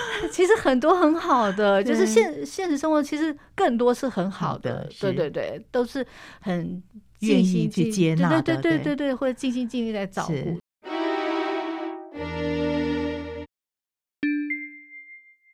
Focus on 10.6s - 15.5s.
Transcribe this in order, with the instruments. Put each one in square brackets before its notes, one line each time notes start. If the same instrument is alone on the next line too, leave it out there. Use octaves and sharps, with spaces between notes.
[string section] D#4 E4 F#4 G4
E2 D4 A#4
[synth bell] D4
C7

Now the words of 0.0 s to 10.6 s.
其实很多很好的，就是现现实生活其实更多是很好的，对对对，都是很。尽心去接纳的，对对对对对，或者尽心尽力在照顾。